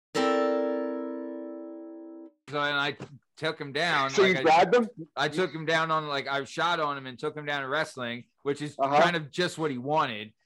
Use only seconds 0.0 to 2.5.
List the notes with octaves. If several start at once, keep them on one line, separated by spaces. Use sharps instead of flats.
C4 E4 A4 A#4 D5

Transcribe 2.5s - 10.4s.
So and I took him down. So like, you I, grabbed him? I took him down on like I shot on him and took him down to wrestling, which is Uh-huh. kind of just what he wanted.